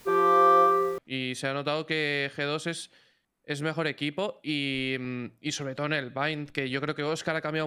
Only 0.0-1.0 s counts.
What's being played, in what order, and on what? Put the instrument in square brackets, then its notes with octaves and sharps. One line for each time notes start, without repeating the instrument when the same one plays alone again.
[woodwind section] F3 G4